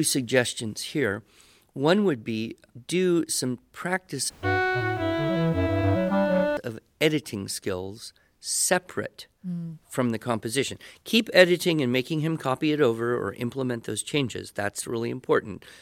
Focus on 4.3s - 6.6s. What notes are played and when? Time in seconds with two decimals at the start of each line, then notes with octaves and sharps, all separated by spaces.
4.43 G2 F#4
4.75 B2
4.81 A2
4.99 G2 E4
5.17 D3
5.29 F#3
5.36 E3
5.54 F#2 E4
5.68 G2
5.83 G2
5.96 F#3
6.10 G3 D4
6.29 F#3